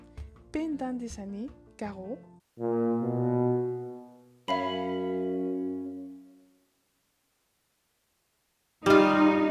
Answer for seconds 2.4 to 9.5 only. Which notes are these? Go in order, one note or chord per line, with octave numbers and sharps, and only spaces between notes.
A#2
B2
F#2 C#4 E5 F5 B5
G3 D#4 F4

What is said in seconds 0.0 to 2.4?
Pendant des années, Caro,